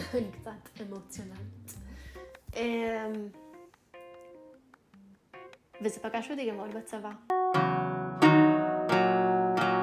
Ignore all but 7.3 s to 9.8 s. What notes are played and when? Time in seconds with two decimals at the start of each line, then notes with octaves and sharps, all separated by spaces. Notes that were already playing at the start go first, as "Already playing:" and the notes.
Already playing: F#4
7.54 E2 C#3 F#3
8.22 E2 D#3 F#3 D#4 F#4
8.89 A#2 F#3
9.57 A#2 F#3